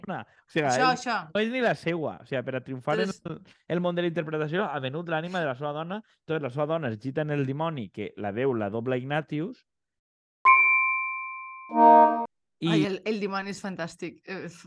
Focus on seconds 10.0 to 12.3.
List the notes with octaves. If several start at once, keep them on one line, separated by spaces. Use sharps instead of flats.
C6 C#7 D7
A#3 D#4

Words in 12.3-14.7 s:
i, Ai, el, el dimoni és fantàstic. Eh,